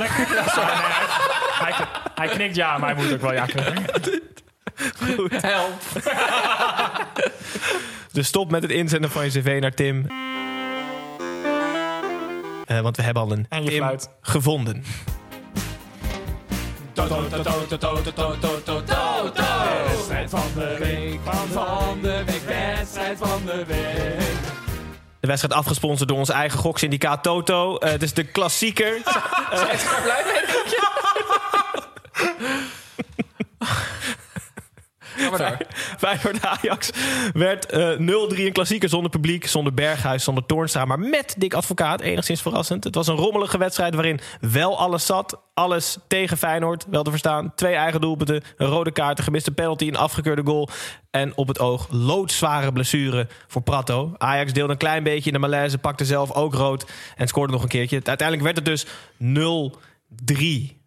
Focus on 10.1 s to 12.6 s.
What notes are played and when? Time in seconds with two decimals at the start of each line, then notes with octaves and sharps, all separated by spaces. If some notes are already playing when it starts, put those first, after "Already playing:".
Already playing: C4
10.33 G2
10.75 D3
11.17 F2
11.45 D4
11.59 E3
11.74 E4
12.01 F2 G4
12.09 F4
12.19 E4
12.27 F4
12.43 E3 G4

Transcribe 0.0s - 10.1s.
dat lekker? Ja, sorry, nee, hij, hij, hij knikt ja, maar hij moet ook wel ja knikken. Help. Dus stop met het inzenden van je cv naar Tim.